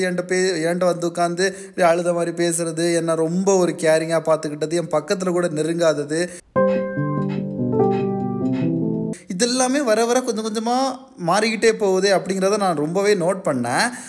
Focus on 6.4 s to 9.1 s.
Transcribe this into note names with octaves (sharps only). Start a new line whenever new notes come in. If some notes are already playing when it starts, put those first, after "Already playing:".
G3 C5
G3
D3
G3
G3
B2
A4
G3 G4
G3
B2
C3
E3
A3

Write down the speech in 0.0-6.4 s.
என்கிட்ட பே என்கிட்ட வந்து உட்காந்து அழுத மாதிரி பேசுறது என்ன ரொம்ப ரொம்ப ஒரு கேரிங்காக பார்த்துக்கிட்டது என் பக்கத்தில் கூட நெருங்காதது